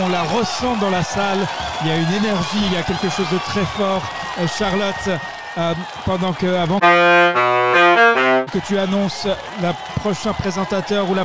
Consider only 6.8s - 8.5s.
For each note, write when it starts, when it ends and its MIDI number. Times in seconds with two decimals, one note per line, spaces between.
6.81 7.27 53
7.34 7.70 47
7.74 7.93 53
7.95 8.10 58
8.15 8.37 48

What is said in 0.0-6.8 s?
on la ressent dans la salle. Il y a une énergie, il y a quelque chose de très fort. Euh, Charlotte, euh, pendant que, avant